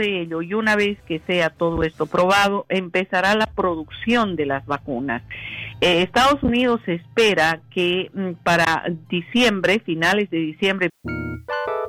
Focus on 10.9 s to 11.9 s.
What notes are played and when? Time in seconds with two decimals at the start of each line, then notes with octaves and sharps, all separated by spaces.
11.04 E2 A#2 D#4 F6 C#7
11.49 B4 D5 A5 C6 F#6
11.67 G#4 A4 B4 D#5 E5 D6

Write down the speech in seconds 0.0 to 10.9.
de ello, y una vez que sea todo esto probado, empezará la producción de las vacunas. Eh, Estados Unidos espera que mm, para diciembre, finales de diciembre,